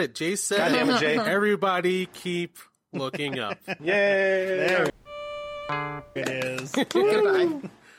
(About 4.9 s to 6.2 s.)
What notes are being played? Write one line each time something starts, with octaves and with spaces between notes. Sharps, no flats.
D5
D3 G#4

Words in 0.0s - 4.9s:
it. Jay said God it, it. Jay. Everybody keep looking up. Yay! there